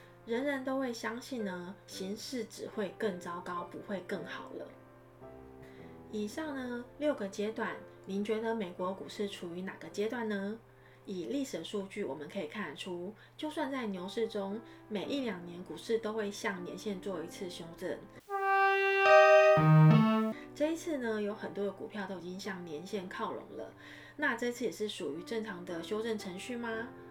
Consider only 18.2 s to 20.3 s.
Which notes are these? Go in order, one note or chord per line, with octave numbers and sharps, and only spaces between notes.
G4
D#5
D#3
A3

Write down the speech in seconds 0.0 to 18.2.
人人都会相信呢，形势只会更糟糕，不会更好了。以上呢六个阶段，您觉得美国股市处于哪个阶段呢？以历史数据，我们可以看得出，就算在牛市中，每一两年股市都会向年线做一次修正。